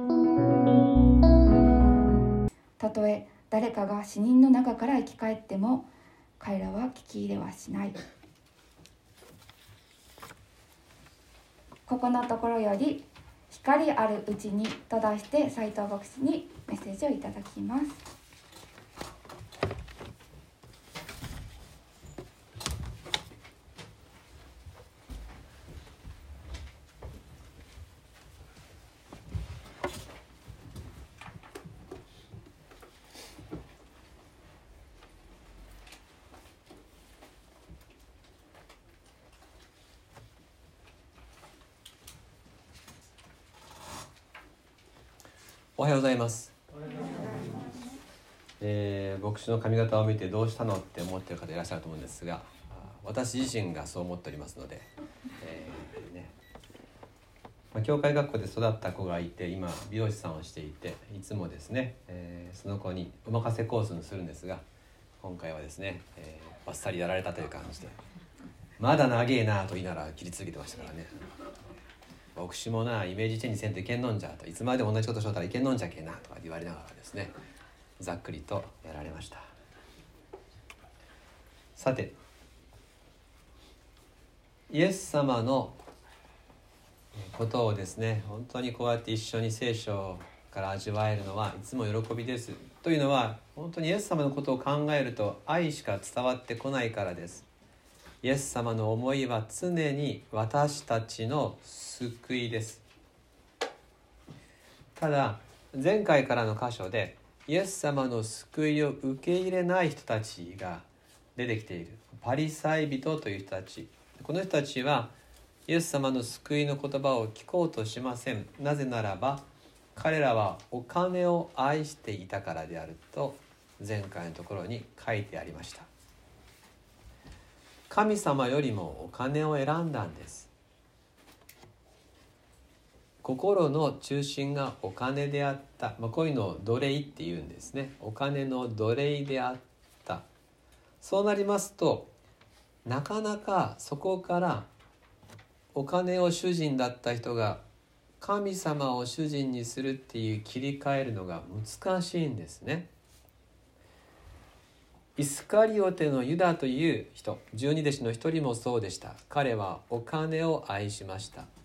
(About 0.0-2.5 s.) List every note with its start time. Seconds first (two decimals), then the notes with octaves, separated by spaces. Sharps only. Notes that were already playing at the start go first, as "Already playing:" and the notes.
Already playing: B3
0.10 E4
0.24 B3
0.36 B2 C#4
0.51 B3
0.66 B3 C#4
0.95 B1
1.23 E4
1.47 G#3
1.51 B1 B3
1.67 B3
1.80 B1 G#3
2.08 B2 G#3